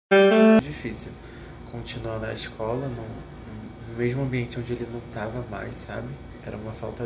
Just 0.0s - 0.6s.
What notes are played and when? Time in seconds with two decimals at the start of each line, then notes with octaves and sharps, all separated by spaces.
0.11 G3
0.31 A3